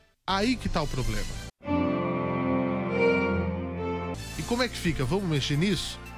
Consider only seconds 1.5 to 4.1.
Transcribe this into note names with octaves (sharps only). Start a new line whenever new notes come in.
F2 C3 G3 D4
A#4
F2 C3 F3
A4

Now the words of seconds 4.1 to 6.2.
E como é que fica? Vamos mexer nisso?